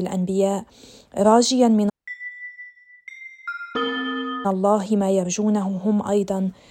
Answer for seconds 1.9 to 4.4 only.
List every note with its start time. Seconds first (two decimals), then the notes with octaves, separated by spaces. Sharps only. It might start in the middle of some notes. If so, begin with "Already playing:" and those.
2.07 B6
3.08 C7
3.47 F6
3.75 C4 A#4 D#6 A6 G7